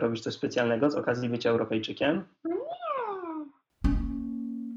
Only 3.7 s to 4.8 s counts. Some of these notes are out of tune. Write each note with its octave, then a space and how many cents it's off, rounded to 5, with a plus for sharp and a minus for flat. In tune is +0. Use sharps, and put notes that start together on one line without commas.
A#3 +0 C#4 +0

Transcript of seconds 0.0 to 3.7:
Robisz coś specjalnego z okazji bycia Europejczykiem? No.